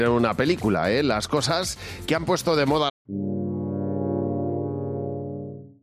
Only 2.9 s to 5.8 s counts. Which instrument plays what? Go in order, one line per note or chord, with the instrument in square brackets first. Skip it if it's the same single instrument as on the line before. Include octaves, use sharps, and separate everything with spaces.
[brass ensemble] G2 A#2 C#3